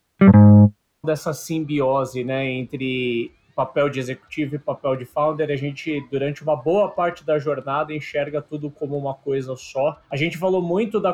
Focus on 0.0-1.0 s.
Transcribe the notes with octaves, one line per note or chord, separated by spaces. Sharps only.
G3
G2
G#2